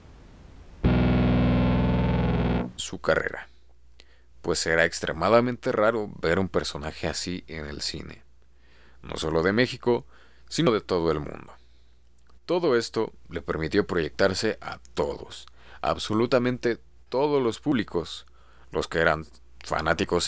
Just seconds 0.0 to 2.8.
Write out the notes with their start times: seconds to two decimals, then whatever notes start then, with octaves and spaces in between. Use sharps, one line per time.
0.84 B1 E2 B2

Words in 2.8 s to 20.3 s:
su carrera, pues era extremadamente raro ver un personaje así en el cine, no solo de México, sino de todo el mundo. Todo esto le permitió proyectarse a todos, absolutamente todos los públicos, los que eran fanáticos